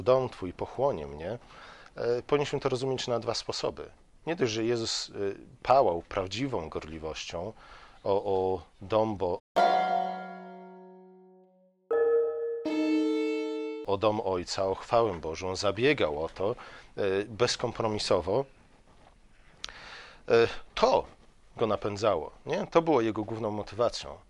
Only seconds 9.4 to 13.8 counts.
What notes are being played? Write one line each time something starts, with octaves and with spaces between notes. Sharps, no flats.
F#3 F5 B5
A#4 D#5
D#4 A4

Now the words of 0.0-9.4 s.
o dom Twój pochłonie mnie, e, powinniśmy to rozumieć na dwa sposoby. Nie dość, że Jezus e, pałał prawdziwą gorliwością o, o, dom, bo,